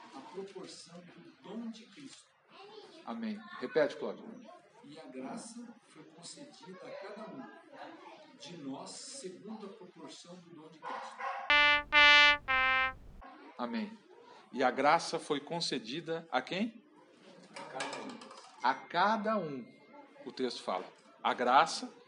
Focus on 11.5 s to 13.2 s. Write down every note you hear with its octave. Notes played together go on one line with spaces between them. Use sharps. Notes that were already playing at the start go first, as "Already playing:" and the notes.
Already playing: D4
D4
C4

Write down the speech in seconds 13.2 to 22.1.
Amém. E a graça foi concedida a quem? Cada um. A cada um. O texto fala. A graça